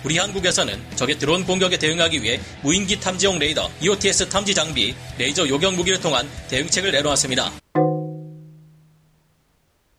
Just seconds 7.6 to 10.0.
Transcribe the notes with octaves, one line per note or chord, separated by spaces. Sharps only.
D#3 D#4 F#4 B4 C5 F#5